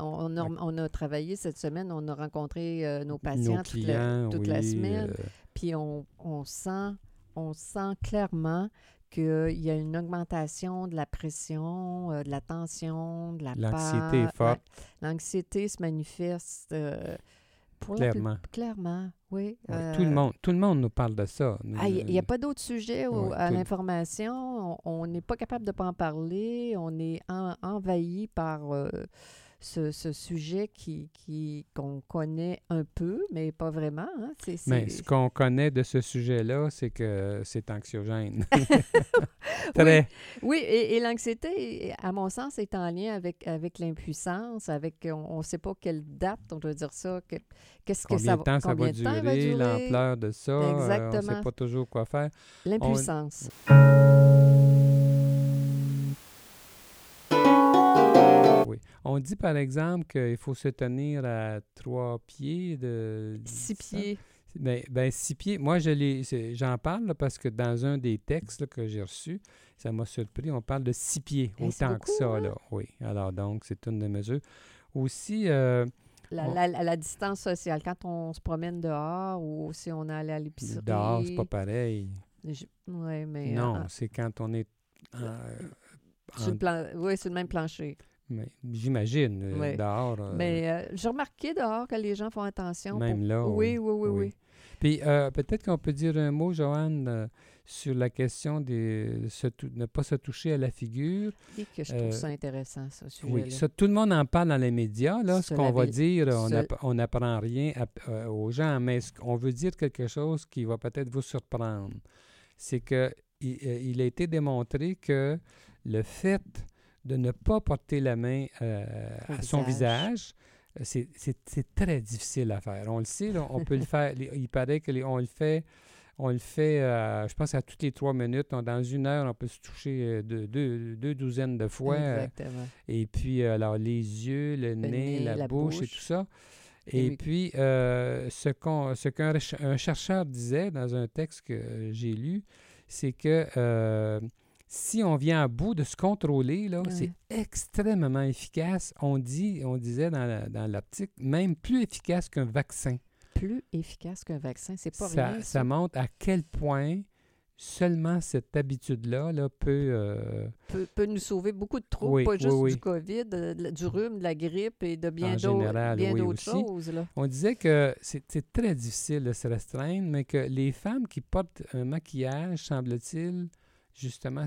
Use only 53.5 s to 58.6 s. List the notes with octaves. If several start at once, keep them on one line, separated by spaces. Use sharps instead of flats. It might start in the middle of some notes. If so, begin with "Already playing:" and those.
C#3 A3 F6 A#6 D#7
D4 A4 B4
C#4
F#4
G#3 A#3 G4
C3 F#3 A#3 D4
A3 A4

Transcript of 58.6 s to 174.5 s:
Oui. On dit par exemple qu'il faut se tenir à trois pieds de... Six pieds. Ben, ben, six pieds. Moi, je c'est- j'en parle là, parce que dans un des textes là, que j'ai reçus, ça m'a surpris, on parle de six pieds, Eh, c'est autant que ça. hein? Là. Oui. Alors, donc, c'est une des mesures. Aussi, euh, La, On- la- distance sociale, quand on se promène dehors ou si on est allé à l'épicerie. dehors, c'est pas pareil. Oui, mais. non, euh, c'est quand on est... sur le plan... Oui, sur le même plancher. J'imagine, euh, dehors. euh, Mais euh, j'ai remarqué dehors que les gens font attention. Même pour- là, Oui, oui, oui, oui. oui. Puis euh, peut-être qu'on peut dire un mot, Joanne, euh, sur la question de ne pas se toucher à la figure. Et que je trouve Euh, ça intéressant, sujet-là. Oui, ça, tout le monde en parle dans les médias. Là, ce qu'on va dire, on on n'apprend rien à- euh, aux gens, mais ce qu'on veut dire quelque chose qui va peut-être vous surprendre. C'est que il, il a été démontré que le fait de ne pas porter la main à son visage. C'est- très difficile à faire. On le sait, là, on peut le faire. Il paraît que les- on le fait. On le fait, euh, je pense, à toutes les trois minutes. Dans une heure, on peut se toucher euh, deux, deux- deux douzaines de fois. Exactement. et puis, euh, alors, les yeux, le, nez, nez, la, la bouche, et tout ça. Et puis, euh, ce qu'on qu'un chercheur disait dans un texte que j'ai lu, c'est que euh, si on vient à bout de se contrôler, là, Ouais. c'est extrêmement efficace. On dit, on disait dans l'article, même plus efficace qu'un vaccin. Plus efficace qu'un vaccin, c'est pas ça, rien. ça montre à quel point seulement cette habitude-là là, peut... euh, peut, peut nous sauver beaucoup de troubles, Oui, pas juste oui. du COVID, de- de- du rhume, de la grippe et de bien En d'autres choses. Là. On disait que c'est très difficile de se restreindre, mais que les femmes qui portent un maquillage, semble-t-il, justement,